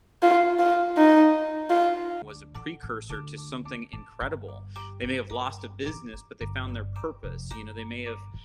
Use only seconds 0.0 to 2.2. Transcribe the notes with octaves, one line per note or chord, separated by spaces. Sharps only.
F4
F4
D#4
F4